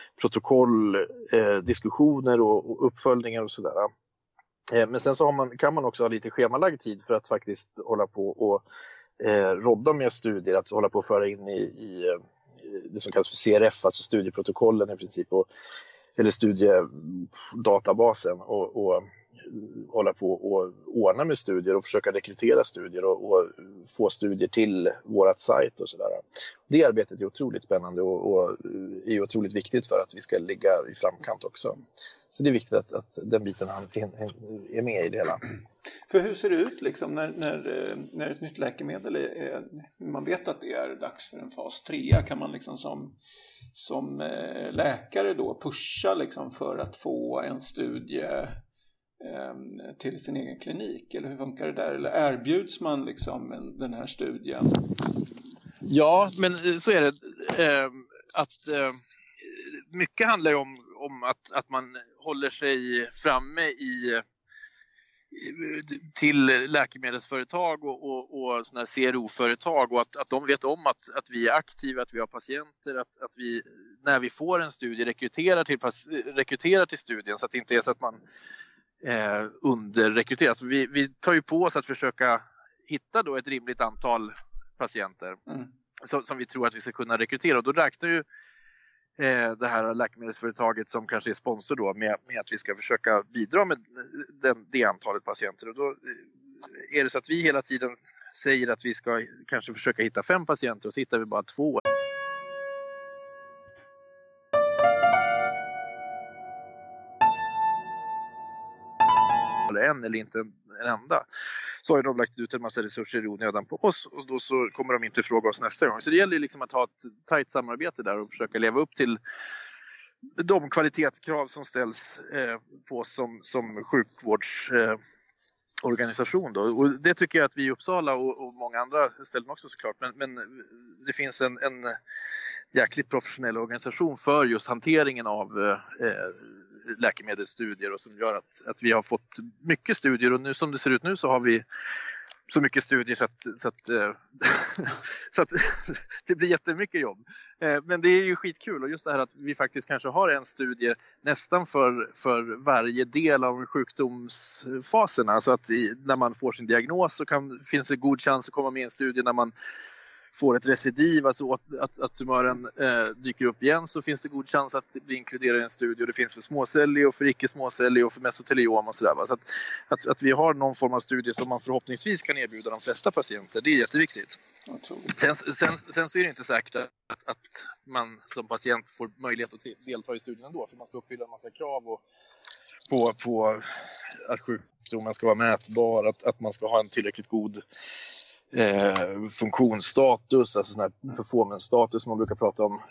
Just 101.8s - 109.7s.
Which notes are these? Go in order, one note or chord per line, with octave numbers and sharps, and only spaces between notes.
C#5
D5
D5
F5
F5
F#5
A5
A5
B5
A5
G#5